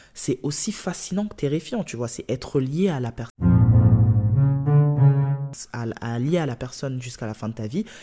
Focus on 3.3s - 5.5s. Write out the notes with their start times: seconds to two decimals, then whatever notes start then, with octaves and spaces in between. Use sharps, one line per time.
3.41 A#1 F2 G#2 F3
3.73 F2 F3
4.35 C#3
4.66 D3
4.98 C#3